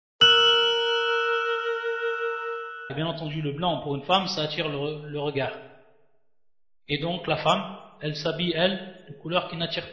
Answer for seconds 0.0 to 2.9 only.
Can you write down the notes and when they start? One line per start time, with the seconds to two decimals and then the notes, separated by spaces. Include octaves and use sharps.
0.21 A#4 E6 F#6 E7 F#7